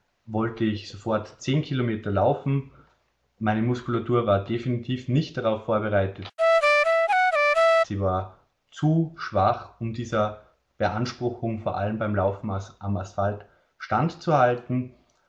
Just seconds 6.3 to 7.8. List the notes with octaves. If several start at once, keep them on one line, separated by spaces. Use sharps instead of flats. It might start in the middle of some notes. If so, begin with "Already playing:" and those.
E5
D5
E5
G#5
F#5
E5
D5
E5